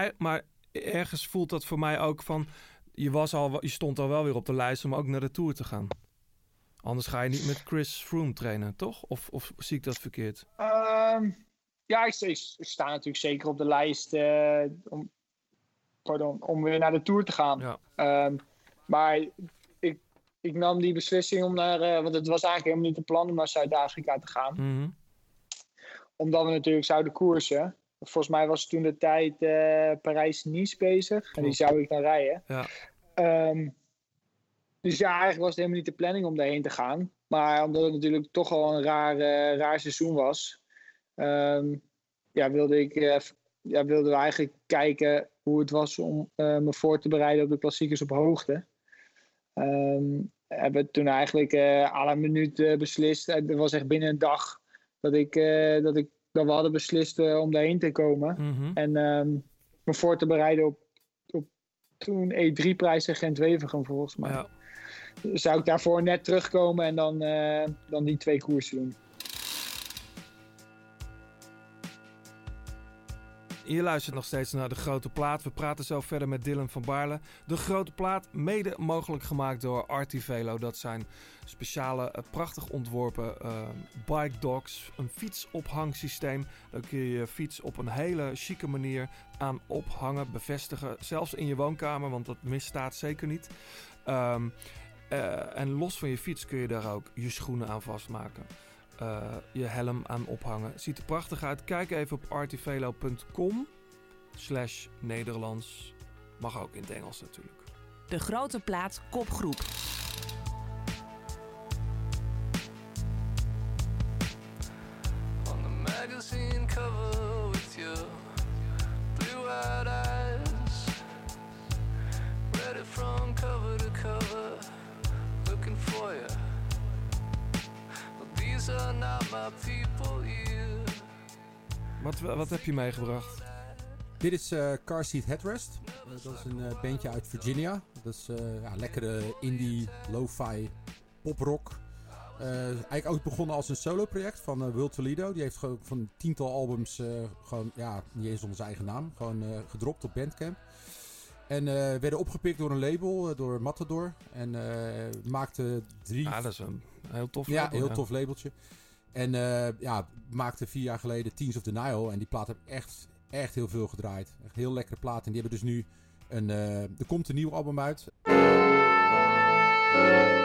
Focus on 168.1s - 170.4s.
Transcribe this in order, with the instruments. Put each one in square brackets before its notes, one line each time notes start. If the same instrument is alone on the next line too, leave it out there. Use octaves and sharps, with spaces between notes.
[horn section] F#2 C#3 G#3 B3 A4
A2 E3 B3
G#2 F#3 C#4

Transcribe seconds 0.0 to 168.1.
maar ergens voelt dat voor mij ook van, je, was al, je stond al wel weer op de lijst om ook naar de Tour te gaan. Anders ga je niet met Chris Froome trainen, toch? Of, of zie ik dat verkeerd? Ehm, ja, ik, sta natuurlijk zeker op de lijst eh, om, pardon, om weer naar de Tour te gaan. Ja. Ehm, maar ik, ik nam die beslissing om naar, eh, want het was eigenlijk helemaal niet de plan om naar Zuid-Afrika te gaan. Mhm. Omdat we natuurlijk zouden koersen. Volgens mij was toen de tijd eh, Parijs-Nice bezig. En die zou ik dan rijden. Ja. Ehm, dus ja, eigenlijk was het helemaal niet de planning om daarheen te gaan. Maar omdat het natuurlijk toch al een raar, eh, raar seizoen was. ehm, ja, wilde ik, eh, ja, wilden we eigenlijk kijken hoe het was om eh, me voor te bereiden op de klassiekers op hoogte. Ehm hebben toen eigenlijk à la minuut beslist. Het was echt binnen een dag dat, ik, dat, ik, dat we hadden beslist om daarheen te komen. Mhm. En ehm, me voor te bereiden op, op toen E3-prijs in Gent-Wevergem volgens mij. Ja. Zou ik daarvoor net terugkomen en dan, eh, dan die twee koersen doen. Je luistert nog steeds naar De Grote Plaat. We praten zo verder met Dylan van Baarle. De Grote Plaat, mede mogelijk gemaakt door Artivelo. Dat zijn speciale, eh, prachtig ontworpen eh, bike dogs. Een fietsophangssysteem. Daar kun je je fiets op een hele chique manier aan ophangen, bevestigen. Zelfs in je woonkamer, want dat misstaat zeker niet. Ehm, eh, en los van je fiets kun je daar ook je schoenen aan vastmaken eh, je helm aan ophangen. Ziet er prachtig uit. Kijk even op artivelo.com slash Nederlands. Mag ook in het Engels natuurlijk. De grote plaat kopgroep. Wat, wat heb je meegebracht? Dit is eh Car Seat Headrest. Eh, dat is een eh, bandje uit Virginia. Dat is ja, lekkere indie, lo-fi, poprock. Eigenlijk ook begonnen als een solo-project van Will Toledo. Die heeft gewoon van tiental albums gewoon, ja, niet eens onder zijn eigen naam, gewoon gedropt op Bandcamp. En werden opgepikt door een label, door Matador. En eh maakte drie... Ah, dat is een heel tof Ja, heel ja. tof labeltje. En eh, ja, maakte vier jaar geleden Teens of the Nile. En die plaat heb echt, echt heel veel gedraaid. Echt heel lekkere plaat. En die hebben dus nu Een, eh, er komt een nieuw album uit.